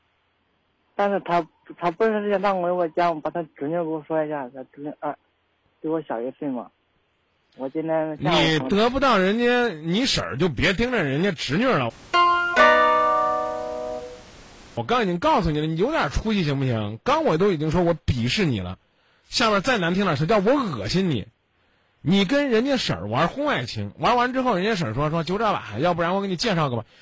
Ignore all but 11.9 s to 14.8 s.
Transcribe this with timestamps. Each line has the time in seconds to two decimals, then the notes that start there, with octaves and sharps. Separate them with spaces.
12.14 F4
12.56 B3 D#4 D5 A#5